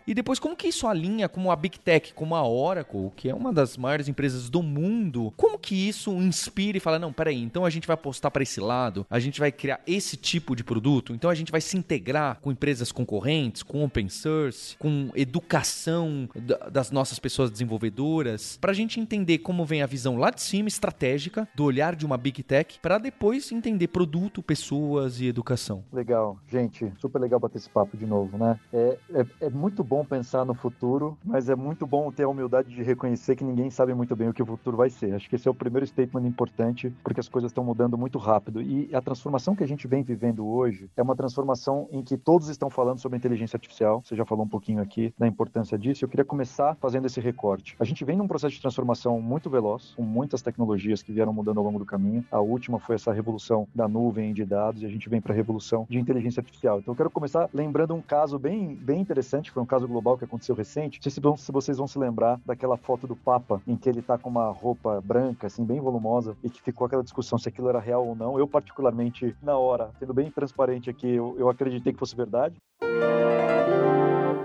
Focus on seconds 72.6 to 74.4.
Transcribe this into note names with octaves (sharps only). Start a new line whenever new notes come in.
E3 A#3 F4 A#4
D5
D5
E5
F5
E5
D3 F3 C4 D5
F4
G4
G4